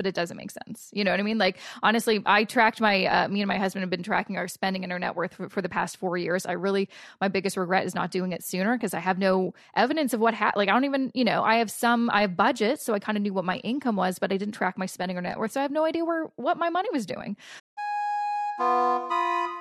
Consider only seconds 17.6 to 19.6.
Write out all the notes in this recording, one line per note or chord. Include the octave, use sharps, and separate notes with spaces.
G#5
B3 F4
F4 B5 D#6